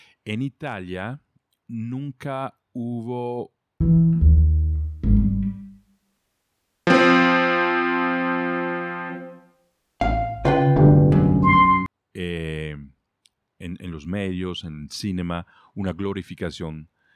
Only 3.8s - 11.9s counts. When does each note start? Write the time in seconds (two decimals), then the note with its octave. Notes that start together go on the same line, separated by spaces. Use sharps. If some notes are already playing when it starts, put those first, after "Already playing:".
3.81 E3
4.21 D#2
5.03 G#1
5.17 G3
6.87 F3 C4
10.01 A1 F5
10.45 C#3 F4 B4 G5
10.76 F1 B1 G2 D3
11.12 F#2
11.43 C6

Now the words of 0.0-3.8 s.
En Italia nunca hubo